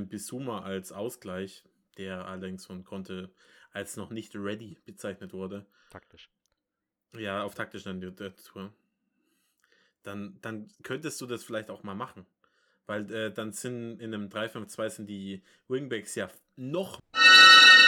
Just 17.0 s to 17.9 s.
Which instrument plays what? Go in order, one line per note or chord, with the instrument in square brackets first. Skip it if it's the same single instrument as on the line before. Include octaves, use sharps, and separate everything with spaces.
[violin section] E6 F#6 A#6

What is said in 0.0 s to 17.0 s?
einem Bisuma als Ausgleich, der allerdings von Conte als noch nicht ready bezeichnet wurde. Taktisch. Ja, auf taktischer Natur. Dann, dann könntest du das vielleicht auch mal machen. Weil äh, dann sind in einem 3-5-2 sind die Wingbacks ja noch